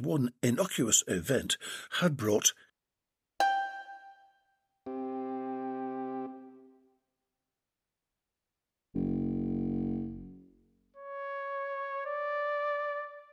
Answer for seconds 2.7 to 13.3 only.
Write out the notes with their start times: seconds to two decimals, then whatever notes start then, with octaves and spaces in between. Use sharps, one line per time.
3.40 G5
4.86 C4 G4
8.95 F#1
10.96 C#5
12.06 D5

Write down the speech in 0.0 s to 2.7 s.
one innocuous event had brought